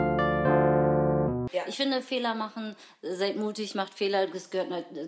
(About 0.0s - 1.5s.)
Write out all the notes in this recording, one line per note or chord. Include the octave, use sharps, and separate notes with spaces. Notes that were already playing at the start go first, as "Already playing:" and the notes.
Already playing: D2 D3 F3 F5
D5
D2 D3 F3 C5
B2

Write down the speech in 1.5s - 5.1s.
Ja. Ich finde, Fehler machen, seid mutig, macht Fehler, das gehört,